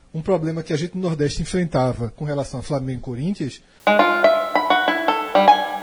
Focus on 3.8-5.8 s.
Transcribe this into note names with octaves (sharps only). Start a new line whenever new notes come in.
G#3
F4
E5
B5
F#4
E4
A4
G3
G#5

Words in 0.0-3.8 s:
Um problema que a gente no Nordeste enfrentava com relação a Flamengo e Corinthians,